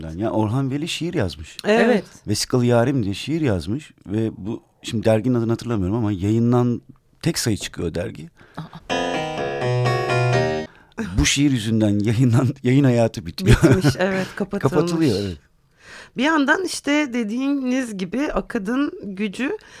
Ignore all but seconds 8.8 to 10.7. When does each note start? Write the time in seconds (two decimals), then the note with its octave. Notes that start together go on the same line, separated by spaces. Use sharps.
8.90 F2 B3
9.14 D#3
9.38 C#2
9.62 B2
9.85 C#2 F#4
10.09 B2 F4
10.33 D#2 D#4